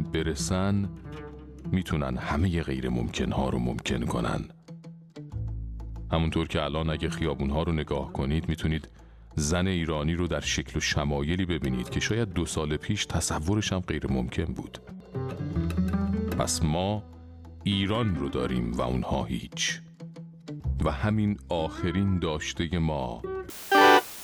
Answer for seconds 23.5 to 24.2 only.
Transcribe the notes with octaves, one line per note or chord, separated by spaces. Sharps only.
D4 F#4 G4 A4 B4